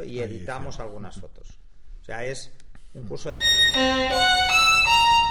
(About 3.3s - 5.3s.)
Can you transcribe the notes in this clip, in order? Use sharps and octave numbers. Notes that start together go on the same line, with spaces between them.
A#6
C4
F#5
E6
A#5